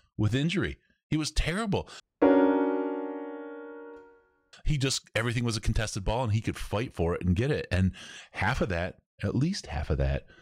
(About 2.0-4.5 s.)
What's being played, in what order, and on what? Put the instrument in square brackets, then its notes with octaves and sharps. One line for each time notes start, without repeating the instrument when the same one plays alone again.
[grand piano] C#4 D4 F#4 A#4